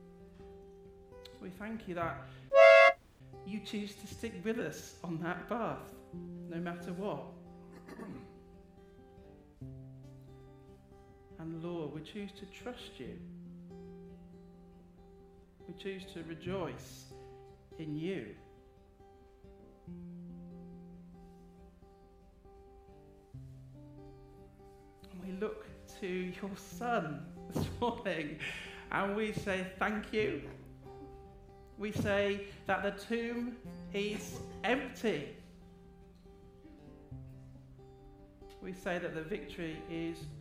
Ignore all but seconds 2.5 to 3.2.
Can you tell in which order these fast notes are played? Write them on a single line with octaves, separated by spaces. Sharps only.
C#5 E5 F5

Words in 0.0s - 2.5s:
We thank you that